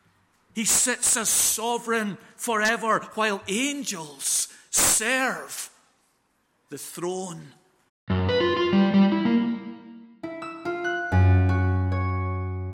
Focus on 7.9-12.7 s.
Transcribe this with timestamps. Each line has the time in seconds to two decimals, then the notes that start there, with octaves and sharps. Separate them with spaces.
8.10 F#2
8.29 B4
8.41 F4
8.57 F4
8.73 G3
8.94 G3
9.12 E4
9.25 A#3
10.23 E4
10.42 E6
10.65 F4
10.84 F#6
11.12 F#2
11.49 F#4
11.92 C#5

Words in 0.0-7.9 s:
He sits as sovereign forever while angels serve the throne